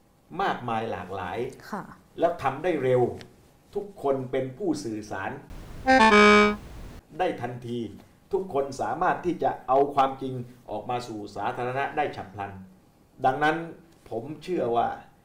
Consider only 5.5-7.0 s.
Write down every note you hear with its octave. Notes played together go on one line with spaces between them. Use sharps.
C4
A3
G#3